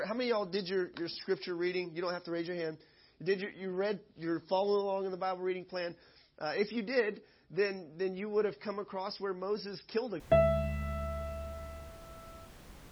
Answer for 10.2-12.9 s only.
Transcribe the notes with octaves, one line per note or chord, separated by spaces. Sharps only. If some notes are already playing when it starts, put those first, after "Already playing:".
D2 D3 G#3 E5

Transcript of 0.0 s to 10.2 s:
How many y'all did your, your scripture reading? You don't have to raise your hand. Did your, you read? You're following along in the Bible reading plan. Uh, if you did, then then you would have come across where Moses killed a